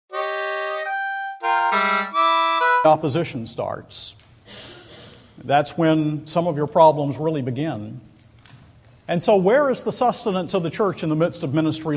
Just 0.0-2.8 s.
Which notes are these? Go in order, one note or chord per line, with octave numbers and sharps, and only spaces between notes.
G4 C#5 D#5
G5
F4 A#4 G5
G3 G#3 E5
E4 D6
B4 E5 B5